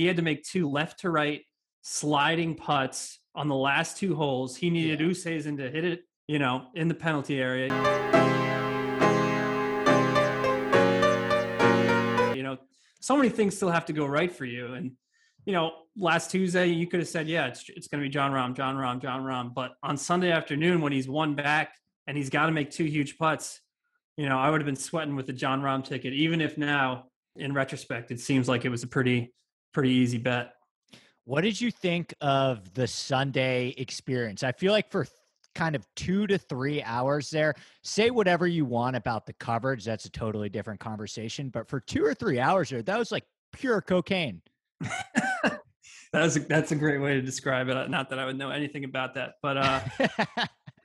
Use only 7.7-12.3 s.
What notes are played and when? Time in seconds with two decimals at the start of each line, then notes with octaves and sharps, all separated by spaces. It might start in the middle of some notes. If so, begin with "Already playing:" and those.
Already playing: C3 E3 G#3 C4
7.84 D5
8.13 C3 E3 G#3 C4 E5
9.00 C3 E3 G#3 C4
9.86 C3 E3 G#3 C4 D5
10.15 D5
10.44 C5
10.73 A#2 F#3 A#3 C#4 C#5
11.02 D5
11.30 D5
11.59 A#2 F#3 A#3 C#4 A#4
11.89 A#4
12.17 B4